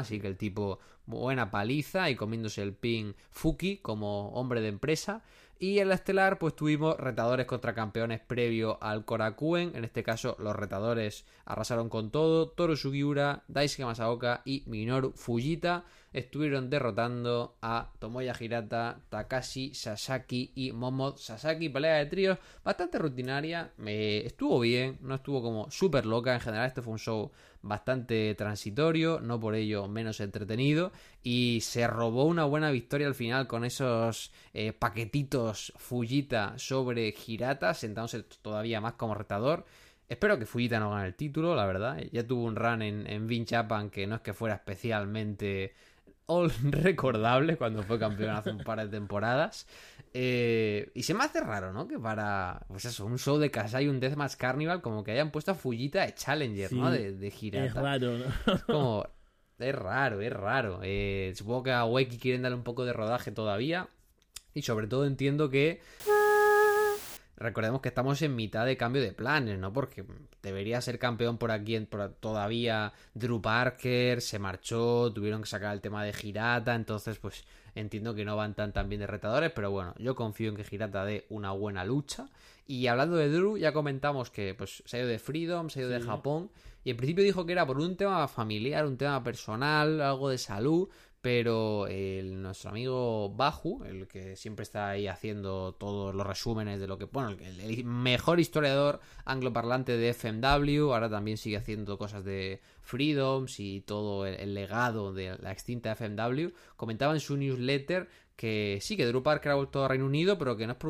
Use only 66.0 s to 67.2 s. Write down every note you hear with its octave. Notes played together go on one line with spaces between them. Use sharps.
G#4